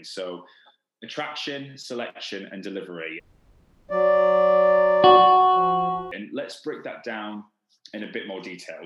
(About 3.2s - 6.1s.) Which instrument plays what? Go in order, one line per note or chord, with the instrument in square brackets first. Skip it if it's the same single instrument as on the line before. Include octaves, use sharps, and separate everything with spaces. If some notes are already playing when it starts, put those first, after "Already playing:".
[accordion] F#3 D5
[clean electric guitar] F#4
[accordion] F3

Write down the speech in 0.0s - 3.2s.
So, attraction, selection, and delivery.